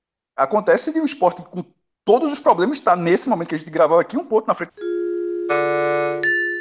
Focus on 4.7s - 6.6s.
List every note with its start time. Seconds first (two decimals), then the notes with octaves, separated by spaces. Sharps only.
4.77 F4 G#4
5.50 D3
6.23 A6